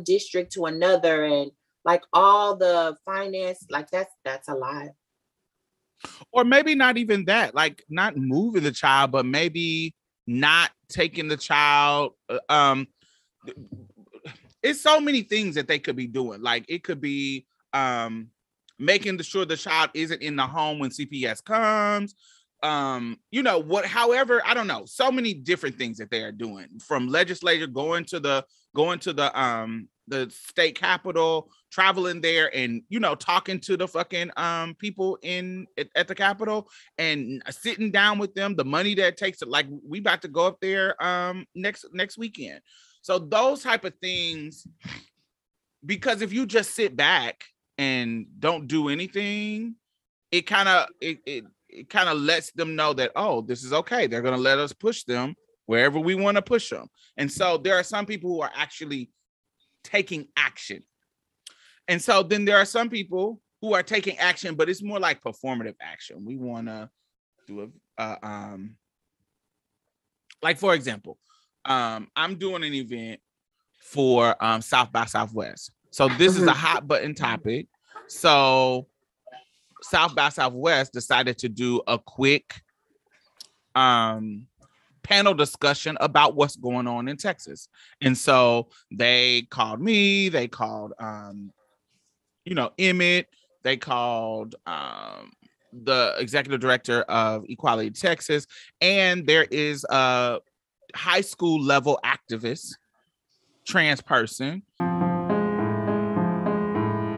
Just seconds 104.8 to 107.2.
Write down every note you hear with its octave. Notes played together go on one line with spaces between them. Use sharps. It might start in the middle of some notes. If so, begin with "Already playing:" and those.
Already playing: F3 C4
F3
G#3
A2
G#3
F3
G#3
A2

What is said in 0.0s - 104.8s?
district to another and like all the finance like that's that's a lot or maybe not even that like not moving the child but maybe not taking the child uh, um it's so many things that they could be doing. Like it could be um making sure the child isn't in the home when cps comes. Um you know what however i don't know so many different things that they are doing from legislature going to the going to the um the state capitol traveling there and you know talking to the fucking um people in at, at the capitol and sitting down with them the money that takes it, like we about to go up there um next next weekend. So those type of things because if you just sit back and don't do anything it kind of it, it, it kind of lets them know that oh this is okay. They're going to let us push them wherever we want to push them. And so there are some people who are actually taking action. And so then there are some people who are taking action but it's more like performative action. We want to do a uh, um like for example um i'm doing an event for um south by southwest. So this is a Mhm. hot button topic. So South by Southwest decided to do a quick um panel discussion about what's going on in Texas. And so they called me, they called um you know Emmett, they called um the executive director of Equality Texas and there is a high school level activist trans person